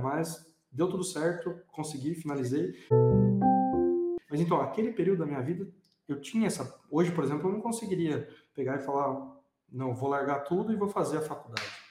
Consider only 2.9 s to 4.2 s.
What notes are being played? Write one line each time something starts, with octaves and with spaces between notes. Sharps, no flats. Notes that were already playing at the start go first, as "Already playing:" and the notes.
Already playing: B2 A4
G3
C4 G5
F4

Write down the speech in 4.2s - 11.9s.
Mas então, aquele período da minha vida, eu tinha essa. Hoje, por exemplo, eu não conseguiria pegar e falar, não, vou largar tudo e vou fazer a faculdade.